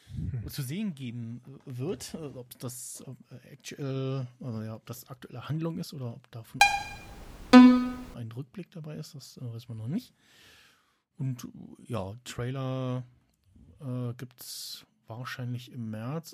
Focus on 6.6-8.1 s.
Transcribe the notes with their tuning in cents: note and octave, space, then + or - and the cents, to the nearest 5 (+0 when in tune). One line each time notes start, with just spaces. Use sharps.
G5 +45
B3 +25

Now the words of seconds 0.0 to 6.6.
Zu sehen geben wird. Äh, Ob das äh, actual, also ja, ob das aktuelle Handlung ist oder ob davon